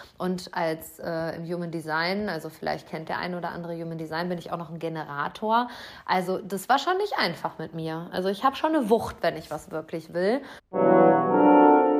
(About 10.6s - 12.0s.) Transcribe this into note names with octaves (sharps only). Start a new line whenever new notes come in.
G2 B2 E3 F#3
C4 D4 F4 F#4 A4 A#4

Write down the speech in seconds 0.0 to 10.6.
Und als äh, im Human Design, also vielleicht kennt der ein oder andere Human Design, bin ich auch noch ein Generator. Also das war schon nicht einfach mit mir. Also ich habe schon eine Wucht, wenn ich was wirklich will.